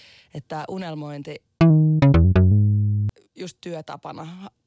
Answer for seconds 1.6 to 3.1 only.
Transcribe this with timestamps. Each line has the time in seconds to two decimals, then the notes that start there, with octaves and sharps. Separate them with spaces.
1.61 E3
1.70 D#3
2.02 C#3
2.14 E2
2.24 F#2
2.36 F#2
2.51 G#2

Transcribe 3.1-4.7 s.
just työtapana